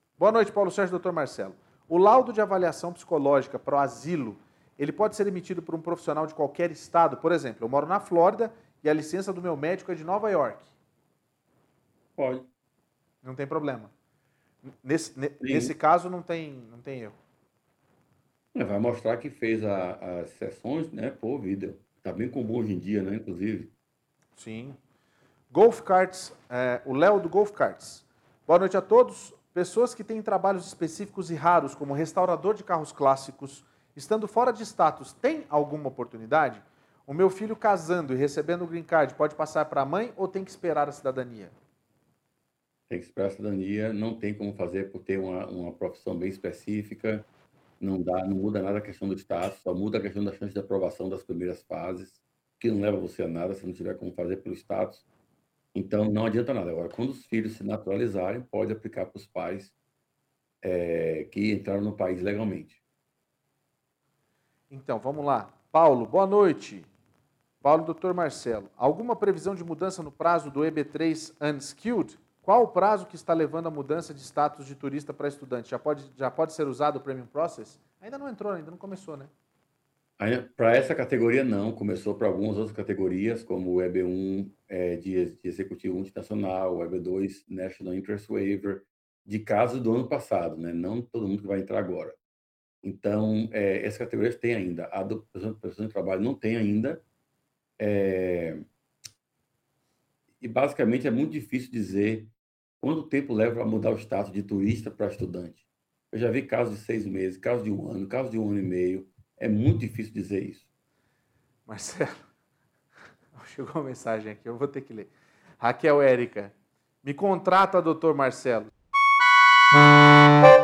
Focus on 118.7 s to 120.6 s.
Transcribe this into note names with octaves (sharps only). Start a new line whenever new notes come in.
C#6
B5 C#6 F#6
D3
C5 D5 G5